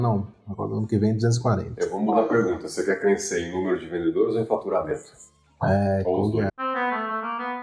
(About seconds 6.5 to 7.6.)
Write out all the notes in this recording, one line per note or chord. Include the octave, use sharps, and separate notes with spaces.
C4
B3
A3
A3
A#3
B3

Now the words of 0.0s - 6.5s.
Não. Agora ano que vem 240. Eu vou mudar a pergunta. Você quer crescer em número de vendedores ou em faturamento? É, Ou os qual que é?